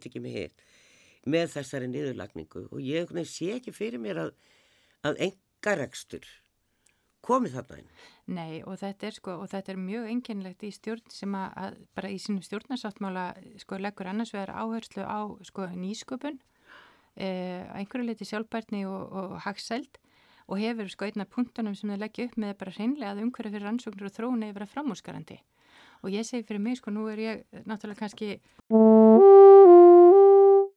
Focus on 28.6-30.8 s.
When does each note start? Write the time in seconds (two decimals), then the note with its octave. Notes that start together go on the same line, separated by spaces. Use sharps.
28.72 A3
29.19 G4
29.66 F4
30.12 G4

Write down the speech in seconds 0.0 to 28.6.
ekki með hitt með þessari niðurlagningu og ég sé ekki fyrir mér að, að engaregstur komið þarna inn. Nei og þetta er sko og þetta er mjög enginlegt í stjórn sem að, bara í sínum stjórnarsáttmála sko leggur annars vegar áherslu á sko nýsköpun eh, einhverju leiti sjálfbærni og, og hagseld og hefur sko einna punktunum sem þau leggja upp með bara hreinlega að umhverju fyrir rannsóknir og þróun eða vera framúsgarandi og ég segi fyrir mig sko nú er ég náttúrulega kannski